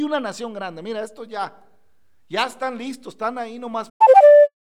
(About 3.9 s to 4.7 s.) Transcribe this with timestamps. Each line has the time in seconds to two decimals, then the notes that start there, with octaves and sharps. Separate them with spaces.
4.01 A5
4.08 C5
4.15 G5
4.22 D5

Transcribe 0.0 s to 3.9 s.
una nación grande. Mira, esto ya, ya están listos, están ahí nomás